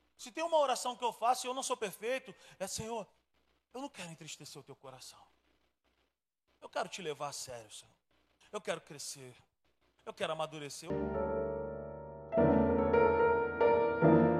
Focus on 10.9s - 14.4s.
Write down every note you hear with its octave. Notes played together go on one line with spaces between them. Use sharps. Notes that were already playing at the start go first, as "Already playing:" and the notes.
Already playing: D2 D3 G3 A#4 D5
A4 C#5
E5
E2 D3 A3 C#4 A#4 D5
A#4
A4 C#5
A#4
A4
A#4
A#4 D5
F2 E3 A#3 D4 A#4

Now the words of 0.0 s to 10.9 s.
Se tem uma oração que eu faço e eu não sou perfeito, é Senhor, eu não quero entristecer o teu coração. Eu quero te levar a sério, Senhor. Eu quero crescer. Eu quero amadurecer.